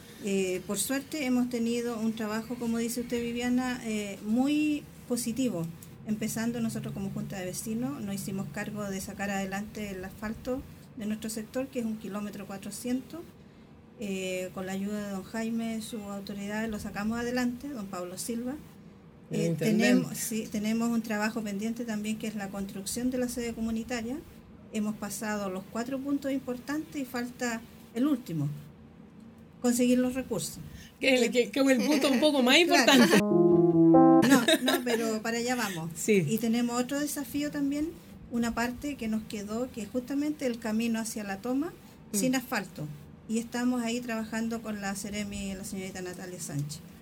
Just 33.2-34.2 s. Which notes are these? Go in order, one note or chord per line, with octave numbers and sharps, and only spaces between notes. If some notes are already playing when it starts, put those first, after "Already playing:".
Already playing: G#3
E3 F4
E3
E3 E4
C4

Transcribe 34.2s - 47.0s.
no, no, pero para allá vamos. Sí. Y tenemos otro desafío también, una parte que nos quedó, que es justamente el camino hacia la toma mm. sin asfalto y estamos ahí trabajando con la Ceremi, la señorita Natalia Sánchez.